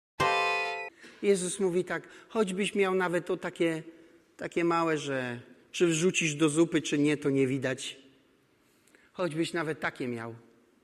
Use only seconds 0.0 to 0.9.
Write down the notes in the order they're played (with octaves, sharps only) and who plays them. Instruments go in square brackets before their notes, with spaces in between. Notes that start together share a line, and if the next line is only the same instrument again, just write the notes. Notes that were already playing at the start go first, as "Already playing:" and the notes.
[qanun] G4 B4 D#5 [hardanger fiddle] A4 F5 [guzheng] C5 [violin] B6 D#7